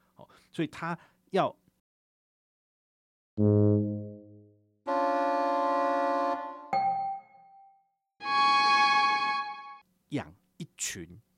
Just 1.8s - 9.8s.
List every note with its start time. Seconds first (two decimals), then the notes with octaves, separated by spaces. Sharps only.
3.38 G#2
4.87 C#4 D4 F4
6.73 G5
8.25 G#5 C#6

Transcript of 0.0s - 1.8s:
好，所以他要